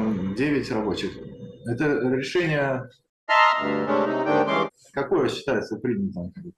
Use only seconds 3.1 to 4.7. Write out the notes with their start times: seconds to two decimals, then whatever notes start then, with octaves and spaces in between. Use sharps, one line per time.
3.29 D#5 E5 A5 A#5 C6 F6
3.58 D2 G2
3.87 C3 G#3 A3 C#4 D4
4.05 C3 D#4
4.26 D#2 G#2 D3 D#3 D4 G5
4.47 G2 E3 G#3 C#4 C6 D6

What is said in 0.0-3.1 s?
9 рабочих. Это решение